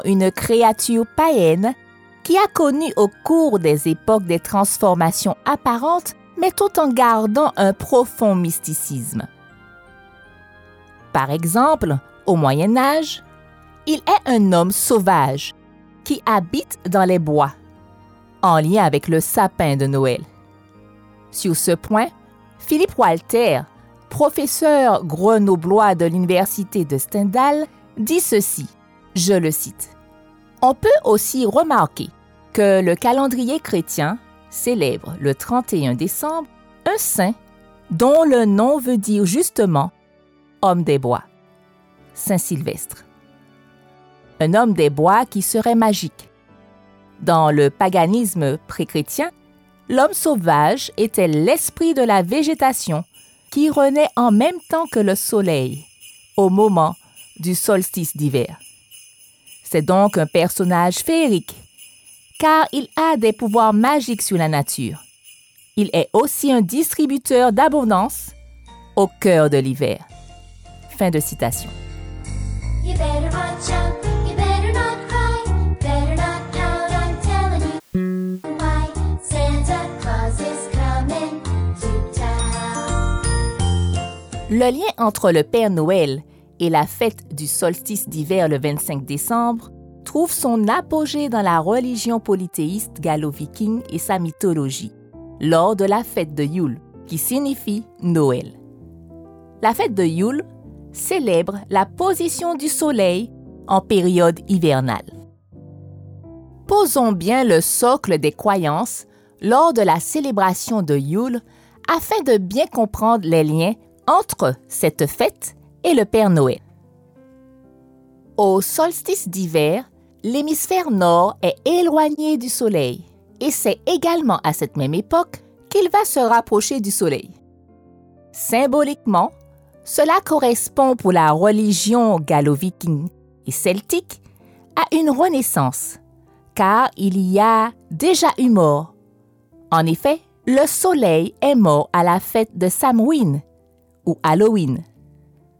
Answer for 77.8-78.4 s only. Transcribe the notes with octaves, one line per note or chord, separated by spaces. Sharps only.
F#3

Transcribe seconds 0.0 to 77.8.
une créature païenne qui a connu au cours des époques des transformations apparentes, mais tout en gardant un profond mysticisme. Par exemple, au Moyen Âge, il est un homme sauvage qui habite dans les bois, en lien avec le sapin de Noël. Sur ce point, Philippe Walter, professeur grenoblois de l'Université de Stendhal, dit ceci, je le cite. On peut aussi remarquer que le calendrier chrétien célèbre le 31 décembre un saint dont le nom veut dire justement homme des bois, Saint Sylvestre. Un homme des bois qui serait magique. Dans le paganisme pré-chrétien, l'homme sauvage était l'esprit de la végétation qui renaît en même temps que le soleil au moment du solstice d'hiver. C'est donc un personnage féerique, car il a des pouvoirs magiques sur la nature. Il est aussi un distributeur d'abondance au cœur de l'hiver. Fin de citation.